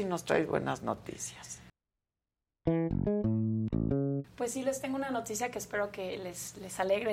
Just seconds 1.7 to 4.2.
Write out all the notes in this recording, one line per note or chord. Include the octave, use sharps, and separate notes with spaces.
E3
F#1
G#3
A2
A1
C#3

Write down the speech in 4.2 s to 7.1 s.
Pues sí, les tengo una noticia que espero que les, les alegre